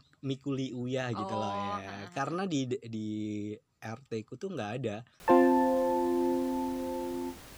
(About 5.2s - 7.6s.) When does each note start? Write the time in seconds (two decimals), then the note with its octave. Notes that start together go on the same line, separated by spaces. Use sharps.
5.28 C4 F4 C5 A5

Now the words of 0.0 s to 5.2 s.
mikuli uya gitu loh Oh, ya. ha. Karena di di RT ku tuh nggak ada